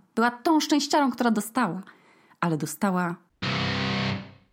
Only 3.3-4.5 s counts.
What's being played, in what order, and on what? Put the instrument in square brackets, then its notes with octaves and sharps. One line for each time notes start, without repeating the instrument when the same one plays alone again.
[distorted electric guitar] C2 G2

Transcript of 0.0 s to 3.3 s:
Była tą szczęściarą, która dostała. Ale dostała